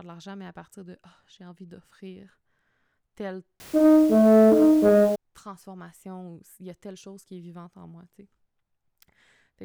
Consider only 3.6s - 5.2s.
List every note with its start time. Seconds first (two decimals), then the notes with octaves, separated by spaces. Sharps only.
3.74 D#4
4.10 A3
4.51 D#4
4.83 G#3